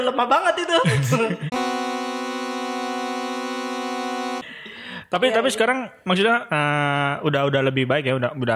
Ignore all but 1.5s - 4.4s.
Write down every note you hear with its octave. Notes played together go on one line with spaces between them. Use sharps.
B3 C4 F#4